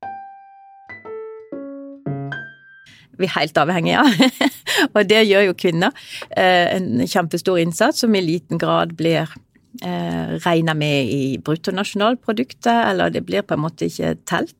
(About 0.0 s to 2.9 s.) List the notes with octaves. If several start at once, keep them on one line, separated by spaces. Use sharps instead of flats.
G5
B6
A4
C#4
C#3
G6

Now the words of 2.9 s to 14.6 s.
vi helt avhengige av. og det gjør jo kvinner. Eh, en kjempestor innsats som i liten grad blir eh, regna med i bruttonasjonalproduktet, eller det blir på en måte ikke telt.